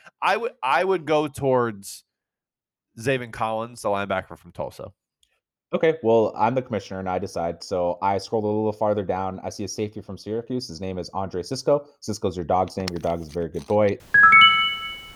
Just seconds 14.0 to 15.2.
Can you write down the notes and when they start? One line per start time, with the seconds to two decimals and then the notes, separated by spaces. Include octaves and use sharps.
14.14 G#6
14.23 E6
14.32 C#7
14.41 F#7